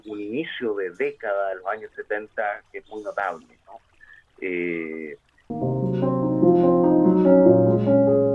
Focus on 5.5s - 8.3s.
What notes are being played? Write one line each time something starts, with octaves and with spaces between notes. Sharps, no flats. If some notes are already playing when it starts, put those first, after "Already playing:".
Already playing: D#3 A#3
C3
F#3
C4
D#4
F3
C4
D#4
F#3
C#4
A#2
G#3
C#4
G#4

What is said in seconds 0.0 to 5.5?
inicio de década de los años 70 que es muy notable. ¿no? Es